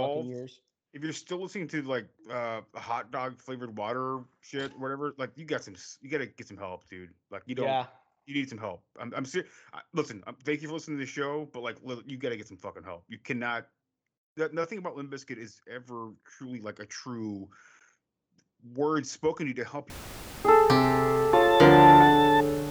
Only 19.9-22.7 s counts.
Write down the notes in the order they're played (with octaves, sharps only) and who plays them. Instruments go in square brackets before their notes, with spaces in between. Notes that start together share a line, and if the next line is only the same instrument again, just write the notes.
[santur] G#4 A4
[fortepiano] C3 [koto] G4
[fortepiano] F4 [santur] C#5 [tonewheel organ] A5
[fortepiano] D2 F3 A#4 [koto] D3
[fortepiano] F#5